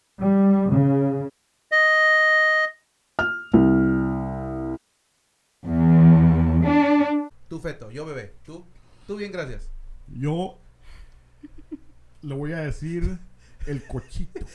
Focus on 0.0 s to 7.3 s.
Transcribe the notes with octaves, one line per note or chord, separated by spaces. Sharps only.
G3
C#3
D#5
F6
C2
E2
D4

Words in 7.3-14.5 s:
Tú feto, yo bebé. Tú, tú bien, gracias. Yo le voy a decir el cochito.